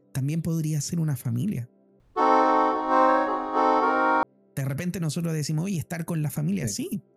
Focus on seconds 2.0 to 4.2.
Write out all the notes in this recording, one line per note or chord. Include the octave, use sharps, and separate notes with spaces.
C4 D#4 F#4 A4
A4
C4 D#4 F#4
C5
C#5
C4 D#4 F#4 G#4
A4
C4 D#4 F#4 A#4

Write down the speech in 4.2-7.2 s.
De repente nosotros decimos, oye, estar con la familia, sí.